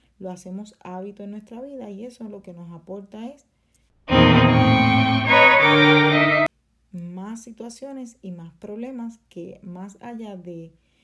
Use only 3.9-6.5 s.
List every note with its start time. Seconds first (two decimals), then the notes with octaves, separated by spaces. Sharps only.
4.10 E2 A#2 D#3 A#3 C4 D#4
4.51 A2 C4 G5 C#6
5.27 B4 C#5 D#5 A#5 G#6
5.60 D3 A#4 G5 D6 A#6
6.11 D#4 D#5 E5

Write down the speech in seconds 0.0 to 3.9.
lo hacemos hábito en nuestra vida y eso lo que nos aporta es